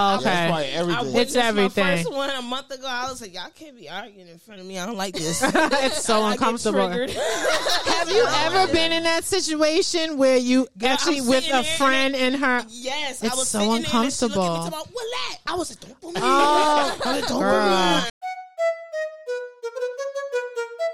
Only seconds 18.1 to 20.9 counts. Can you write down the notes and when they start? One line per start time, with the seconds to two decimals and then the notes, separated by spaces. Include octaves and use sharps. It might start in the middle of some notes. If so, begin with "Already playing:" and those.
18.22 F#5
18.58 E5
18.92 D#5
19.27 B4
19.63 A#4
19.75 C5
19.80 B4
19.98 C#5
20.15 C#5
20.32 B4
20.56 A#4
20.79 E5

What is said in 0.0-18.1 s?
That's okay. probably I everything. witnessed everything. My first one a month ago. I was like, y'all can't be arguing in front of me. I don't like this. it's so I uncomfortable. Have you ever been in that situation where you actually I'm with a there friend and her? Yes, I It's was so sitting there and she looked at me uncomfortable. Talking about, that? I was like, don't put me Oh, in there. I was like, don't girl, put me.